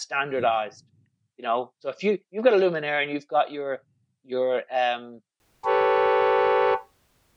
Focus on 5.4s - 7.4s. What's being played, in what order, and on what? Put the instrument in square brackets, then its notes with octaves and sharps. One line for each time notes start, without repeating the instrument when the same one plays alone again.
[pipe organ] G4 A4 B4 C#5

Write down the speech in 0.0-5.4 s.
standardized. You know, so if you you've got a luminaire and you've got your your um,